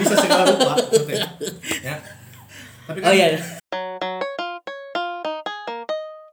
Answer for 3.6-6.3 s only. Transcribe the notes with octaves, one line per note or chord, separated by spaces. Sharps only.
F#3
F#3
C#5
F4
C#5
F4
D#4
G#4
A#3
D#5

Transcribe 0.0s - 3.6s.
bisa segala rupa ya. Tapi kan Oh, iya.